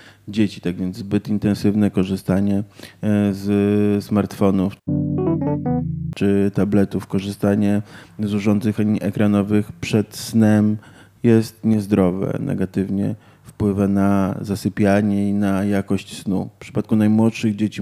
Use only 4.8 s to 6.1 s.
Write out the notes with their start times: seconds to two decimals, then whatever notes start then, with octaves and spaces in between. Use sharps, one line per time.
4.87 F#2 D3 F#3 B3 D4
5.18 F#4
5.27 E3 E4
5.41 C#4
5.47 D3 D4
5.66 E2 C#3 E3 B3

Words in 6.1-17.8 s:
czy tabletów, korzystanie z urządzeń ekranowych przed snem jest niezdrowe, negatywnie wpływa na zasypianie i na jakość snu. W przypadku najmłodszych dzieci